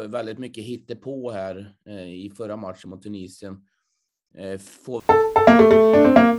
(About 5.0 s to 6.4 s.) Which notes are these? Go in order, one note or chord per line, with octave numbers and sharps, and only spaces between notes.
A4
A4
A#3
A3
A3
D4
C4
A#3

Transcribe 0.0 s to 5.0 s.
väldigt mycket hittepå här eh, i förra matchen mot Tunisien. Eh, får